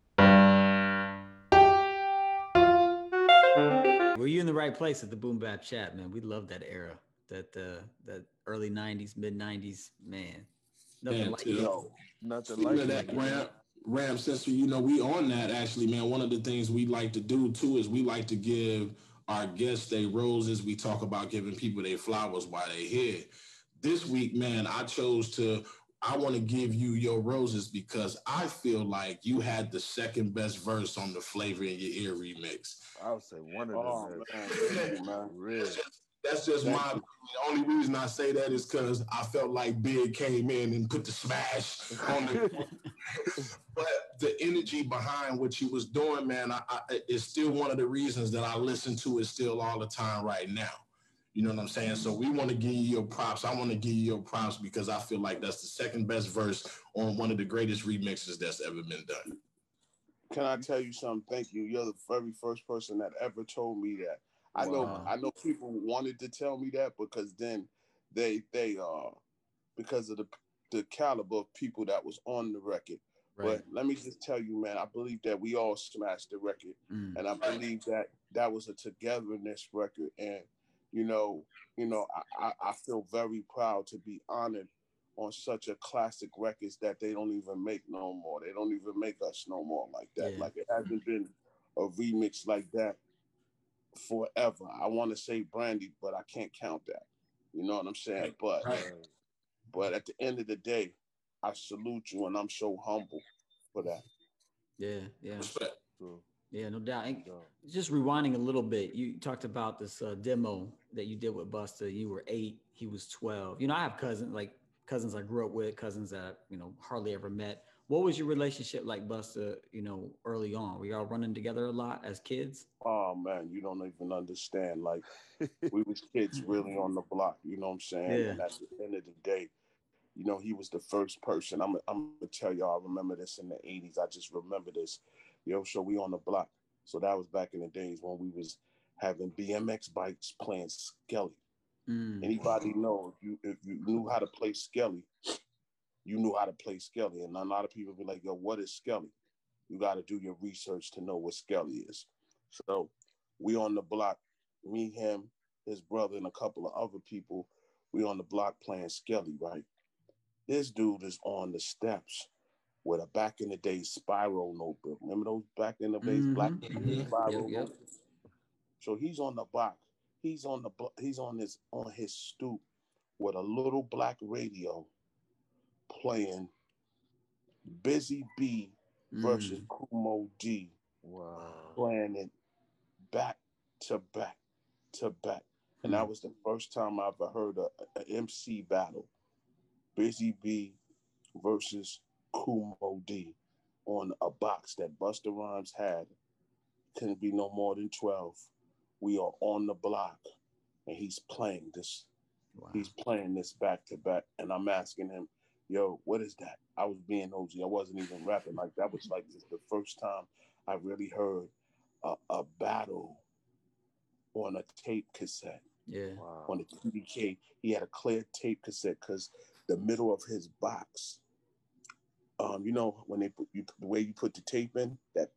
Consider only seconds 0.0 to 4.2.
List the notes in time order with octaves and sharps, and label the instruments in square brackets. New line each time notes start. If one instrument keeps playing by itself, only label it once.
[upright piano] G2
G4
F4
[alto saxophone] F#4
F5
C5
D3
C4
G4
F4